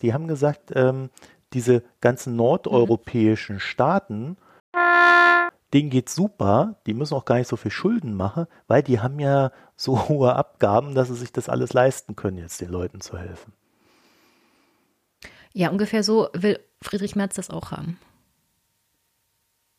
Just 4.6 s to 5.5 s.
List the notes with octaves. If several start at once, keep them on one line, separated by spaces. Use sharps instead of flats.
F4